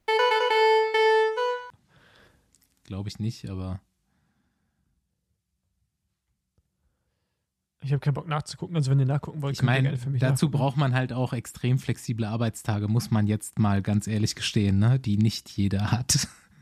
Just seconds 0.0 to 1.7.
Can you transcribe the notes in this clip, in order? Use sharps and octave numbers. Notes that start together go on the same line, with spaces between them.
A4
B4
A4
B4
A4
A4
B4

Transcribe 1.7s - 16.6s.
Glaube ich nicht, aber Ich habe keinen Bock nachzugucken, also wenn ihr nachgucken wollt, ich meine, gerne für mich dazu nachgucken. braucht man halt auch extrem flexible Arbeitstage, muss man jetzt mal ganz ehrlich gestehen, ne? die nicht jeder hat.